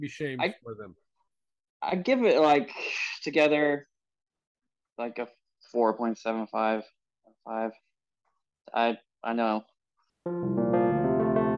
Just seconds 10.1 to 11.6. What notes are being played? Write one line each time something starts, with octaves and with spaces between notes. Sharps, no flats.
F3
C2
A#2
F3
D2
C3
A3
A3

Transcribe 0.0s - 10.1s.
be shamed I- for them. I give it like together like a four point seven five five. I I know.